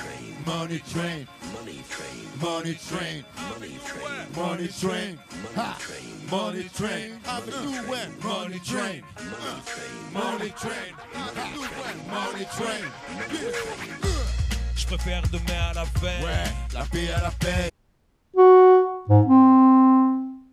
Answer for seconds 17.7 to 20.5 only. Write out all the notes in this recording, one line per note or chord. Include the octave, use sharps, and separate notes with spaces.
F#4
G#2
C4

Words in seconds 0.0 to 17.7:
money train. Money train. Money train. Money train. Money train. Money train. Money train. Money train. Money train. Money train. Money train. Je préfère demain à la veille. Ouais, la paix à la paix.